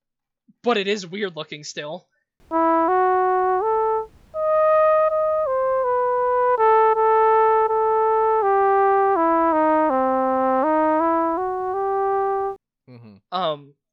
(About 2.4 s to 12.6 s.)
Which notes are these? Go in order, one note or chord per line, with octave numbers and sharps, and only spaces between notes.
E4
F#4
A4
D#5
D#5
C5
B4
A4
A4
A4
G4
E4
D#4
C4
D#4
E4
F#4
G4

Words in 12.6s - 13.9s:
Mm-hmm. Um,